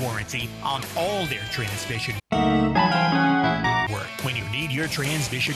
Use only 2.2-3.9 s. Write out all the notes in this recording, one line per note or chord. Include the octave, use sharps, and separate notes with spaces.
C#2 F#3 A3 A#3 D#4 E5 F#5
E3 F#3 G3 D4 G#4 G#5 A5 B5
C5 F5 G5
C#4 G#4 F#5
A1 A#2 E4
A#1 F#4 A#5 D6